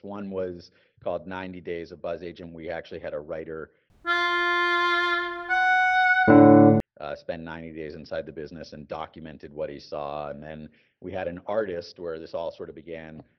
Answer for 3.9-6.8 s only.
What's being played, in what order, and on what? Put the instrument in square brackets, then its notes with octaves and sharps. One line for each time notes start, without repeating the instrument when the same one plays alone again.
[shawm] F4
F#5
[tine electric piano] A2 D3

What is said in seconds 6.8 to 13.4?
uh, spend 90 days inside the business and documented what he saw. And then we had an artist where this all sort of began,